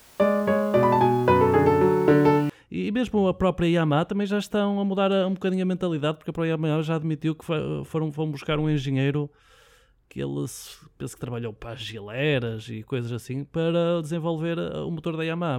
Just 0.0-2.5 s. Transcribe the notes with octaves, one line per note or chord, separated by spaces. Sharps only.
G#3 D5
G#3 C#5
B2 D5
B5
A5
B2 G#5
F#2 B4
A4
D3 G#4
A4
F#3
D3
A4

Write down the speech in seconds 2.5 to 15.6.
E, mesmo a própria Yamaha também já estão a mudar um bocadinho a mentalidade, porque a própria Yamaha já admitiu que foram, vão buscar um engenheiro que ele penso que trabalhou para as gileras e coisas assim para desenvolver o motor da Yamaha.